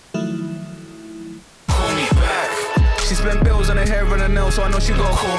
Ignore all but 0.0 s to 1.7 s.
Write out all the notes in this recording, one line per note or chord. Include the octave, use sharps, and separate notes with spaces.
D#3 F3 F#3 A3 E4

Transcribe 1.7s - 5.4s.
call me back. She spent bills on her hair and her nails, so I know she gon' call